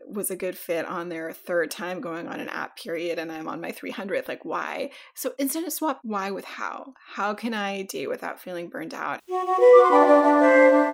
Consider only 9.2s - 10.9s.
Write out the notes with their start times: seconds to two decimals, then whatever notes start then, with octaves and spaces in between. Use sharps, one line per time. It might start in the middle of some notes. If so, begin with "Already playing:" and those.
9.29 F#4
9.45 F#4
9.60 B4
9.73 F#4 D6
9.83 C6
9.91 D4 G5 B5
10.01 E5
10.07 D4 D5
10.23 D4 E5
10.39 C5 E5
10.54 D4
10.70 D4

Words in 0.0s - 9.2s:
was a good fit on their third time going on an app period and I'm on my 300th? Like, why? So instead of swap why with how, how can I date without feeling burned out?